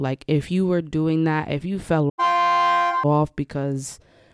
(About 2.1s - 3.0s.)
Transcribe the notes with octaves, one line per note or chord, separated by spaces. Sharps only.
F4 G5 C6